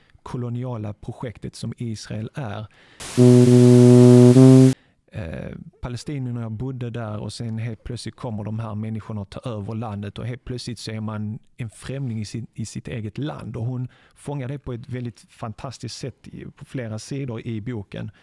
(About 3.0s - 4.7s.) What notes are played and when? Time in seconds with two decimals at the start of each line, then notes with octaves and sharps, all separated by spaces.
3.18 B2
3.47 B2
4.36 C3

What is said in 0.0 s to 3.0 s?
koloniala projektet som Israel är.